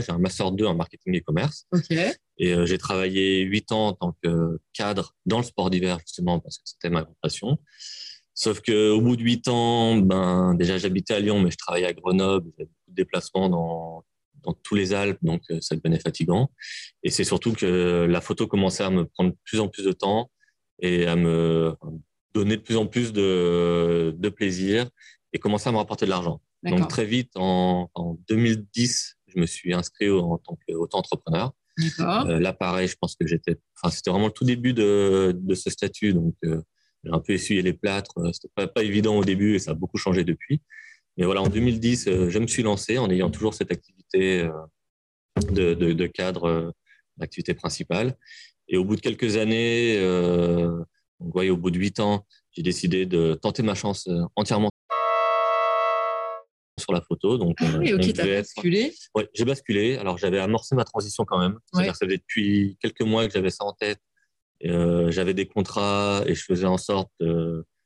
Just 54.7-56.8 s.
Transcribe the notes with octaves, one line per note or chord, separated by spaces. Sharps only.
A#4 C#5 D#5 E5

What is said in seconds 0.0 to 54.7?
J'ai un master 2 en marketing et commerce. Ok. Et euh, j'ai travaillé huit ans en tant que cadre dans le sport d'hiver, justement, parce que c'était ma passion. Sauf que au bout de huit ans, ben déjà j'habitais à Lyon, mais je travaillais à Grenoble, j'avais beaucoup de déplacements dans dans tous les Alpes, donc euh, ça devenait fatigant. Et c'est surtout que la photo commençait à me prendre de plus en plus de temps et à me donner de plus en plus de, de plaisir et commençait à me rapporter de l'argent. Donc très vite, en, en 2010, je me suis inscrit en tant qu'auto-entrepreneur. Euh, là, pareil, je pense que j'étais, enfin, c'était vraiment le tout début de, de ce statut, donc euh, j'ai un peu essuyé les plâtres. Euh, C'était pas, pas évident au début et ça a beaucoup changé depuis. Mais voilà, en 2010, euh, je me suis lancé en ayant toujours cette activité euh, de, de, de cadre, euh, l'activité principale. Et au bout de quelques années, euh, donc, ouais, au bout de huit ans, j'ai décidé de tenter ma chance euh, entièrement